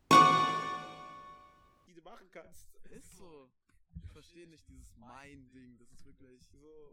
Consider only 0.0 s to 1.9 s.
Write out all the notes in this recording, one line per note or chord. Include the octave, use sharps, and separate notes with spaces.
D5 F#5 C#6